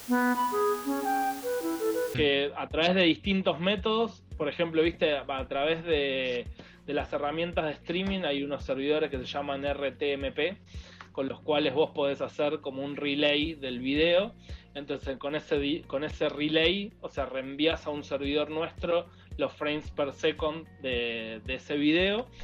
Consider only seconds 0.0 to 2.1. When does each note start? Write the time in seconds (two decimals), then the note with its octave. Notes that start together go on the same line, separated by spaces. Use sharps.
0.09 B3
0.36 B5
0.52 G#4
0.86 C#4
1.04 G5
1.43 B4
1.62 E4
1.79 A4
1.94 B4